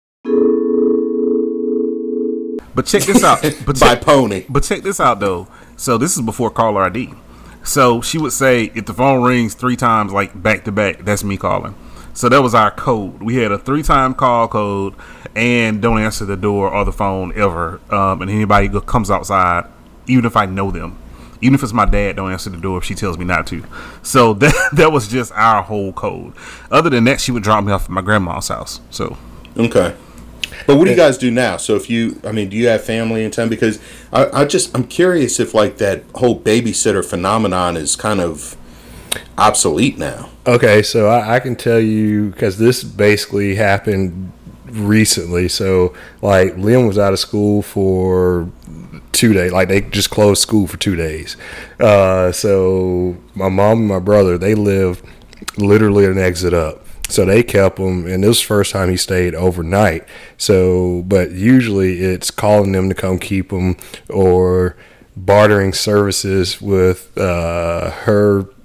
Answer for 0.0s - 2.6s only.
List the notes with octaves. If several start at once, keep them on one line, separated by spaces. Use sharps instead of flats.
B3 C#4 E4 G#4 A4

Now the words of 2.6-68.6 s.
But check this out. But by check, pony. but check this out though. So this is before caller ID. So she would say if the phone rings three times like back to back, that's me calling. So that was our code. We had a three time call code and don't answer the door or the phone ever. Um, and anybody go, comes outside, even if I know them, even if it's my dad, don't answer the door if she tells me not to. So that that was just our whole code. Other than that, she would drop me off at my grandma's house. So Okay. But what do you guys do now? So if you, I mean, do you have family in town? Because I, I just, I'm curious if like that whole babysitter phenomenon is kind of obsolete now. Okay, so I, I can tell you because this basically happened recently. So, like, Liam was out of school for two days. Like, they just closed school for two days. Uh, so, my mom and my brother, they live literally an exit up. So they kept him, and this was the first time he stayed overnight. So, but usually it's calling them to come keep him or bartering services with uh, her